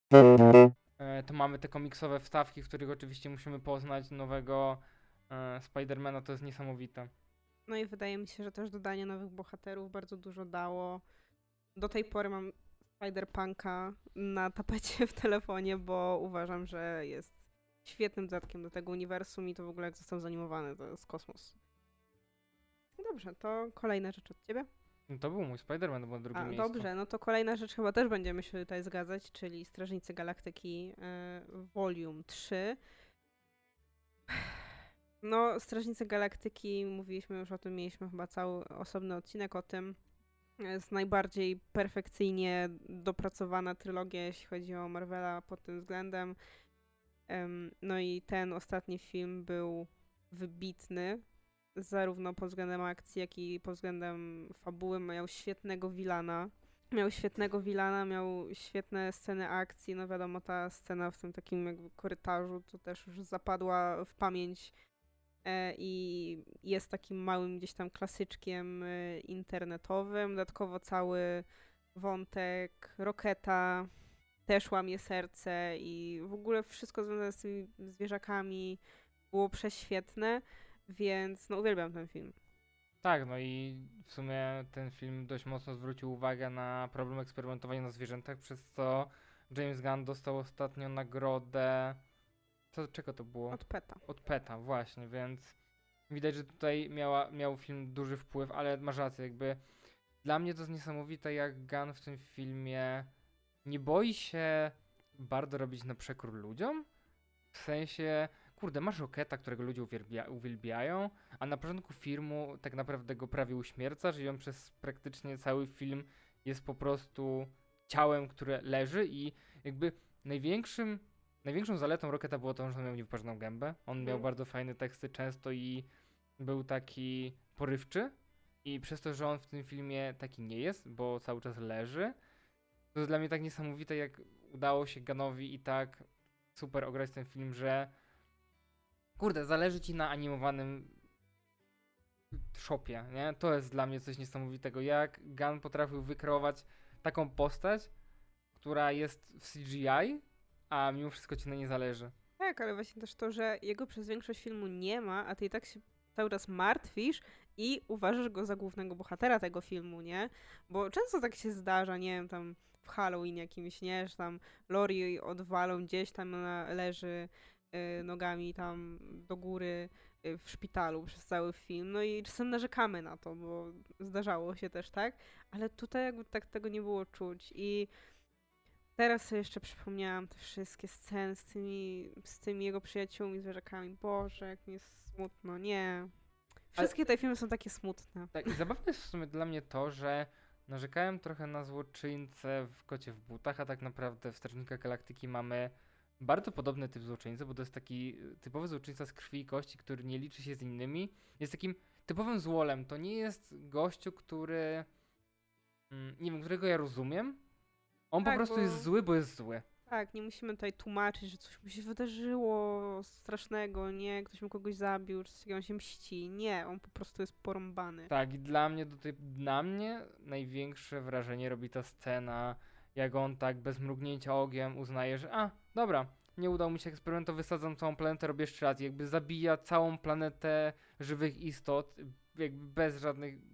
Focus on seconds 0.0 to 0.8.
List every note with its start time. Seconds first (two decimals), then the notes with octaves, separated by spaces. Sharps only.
0.13 C#3
0.22 B2
0.37 A#2
0.53 B2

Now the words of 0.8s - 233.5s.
e, to mamy te komiksowe wstawki, w których oczywiście musimy poznać nowego e, Spidermana, to jest niesamowite. No i wydaje mi się, że też dodanie nowych bohaterów bardzo dużo dało. Do tej pory mam Spider-Punka na tapecie w telefonie, bo uważam, że jest świetnym dodatkiem do tego uniwersum i to w ogóle jak został zanimowany, to jest kosmos. No dobrze, to kolejna rzecz od ciebie. No to był mój Spider-Man, to było drugie A, miejsce. dobrze, no to kolejna rzecz chyba też będziemy się tutaj zgadzać, czyli Strażnicy Galaktyki y, Volume 3. No, Strażnicy Galaktyki, mówiliśmy już o tym, mieliśmy chyba cały osobny odcinek o tym. Jest najbardziej perfekcyjnie dopracowana trylogia, jeśli chodzi o Marvela pod tym względem. Em, No i ten ostatni film był wybitny, zarówno pod względem akcji, jak i pod względem fabuły. Miał świetnego wilana. Miał świetnego wilana, miał świetne sceny akcji. No wiadomo, ta scena w tym takim korytarzu to też już zapadła w pamięć i jest takim małym gdzieś tam klasyczkiem e, internetowym. Dodatkowo cały wątek Roketa też łamie serce i w ogóle wszystko związane z tymi zwierzakami było prześwietne, więc no uwielbiam ten film. Tak, no i w sumie ten film dość mocno zwrócił uwagę na problem eksperymentowania na zwierzętach, przez co James Gunn dostał ostatnio nagrodę. Co, czego to było? Od Peta. Od PETA, właśnie, więc widać, że tutaj miała, miał film duży wpływ, ale masz rację, jakby dla mnie to jest niesamowite, jak Gunn w tym filmie nie boi się bardzo robić na przekór ludziom. W sensie, kurde, masz Roketa, którego ludzie uwielbia, uwielbiają, a na początku filmu tak naprawdę go prawie uśmiercasz i on przez praktycznie cały film jest po prostu ciałem, które leży i jakby największym, największą zaletą Roketa było to, że on miał niewyparzoną gębę. On miał Mhm. bardzo fajne teksty często i był taki porywczy i przez to, że on w tym filmie taki nie jest, bo cały czas leży, to jest dla mnie tak niesamowite, jak udało się Ganowi i tak super ograć ten film, że kurde, zależy ci na animowanym shopie, nie? To jest dla mnie coś niesamowitego. Jak Gun potrafił wykreować taką postać, która jest w CGI, a mimo wszystko ci na nie zależy. Tak, ale właśnie też to, że jego przez większość filmu nie ma, a ty i tak się cały czas martwisz i uważasz go za głównego bohatera tego filmu, nie? Bo często tak się zdarza, nie wiem, tam w Halloween jakimś, nie? Że tam Lori odwalą gdzieś tam ona leży y, nogami tam do góry y, w szpitalu przez cały film. No i czasem narzekamy na to, bo zdarzało się też, tak? Ale tutaj jakby tak tego nie było czuć i Teraz sobie jeszcze przypomniałam te wszystkie sceny z tymi, z tymi jego przyjaciółmi, zwierzakami. Boże, jak mi jest smutno. Nie. Wszystkie te filmy są takie smutne. Tak, i zabawne jest w sumie dla mnie to, że narzekałem trochę na złoczyńcę w Kocie w butach, a tak naprawdę w Strażnikach Galaktyki mamy bardzo podobny typ złoczyńcy, bo to jest taki y, typowy złoczyńca z krwi i kości, który nie liczy się z innymi. Jest takim typowym złolem. To nie jest gościu, który... mm, Nie wiem, którego ja rozumiem. On Tak, po prostu bo- jest zły, bo jest zły. Tak, nie musimy tutaj tłumaczyć, że coś mu się wydarzyło strasznego, nie? Ktoś mu kogoś zabił, czy coś on się mści. Nie, on po prostu jest porąbany. Tak, i dla mnie, do tej, dla mnie największe wrażenie robi ta scena, jak on tak bez mrugnięcia okiem uznaje, że a, dobra, nie udał mi się eksperyment, to wysadzam całą planetę, robię jeszcze raz. Jakby zabija całą planetę żywych istot, jakby bez żadnych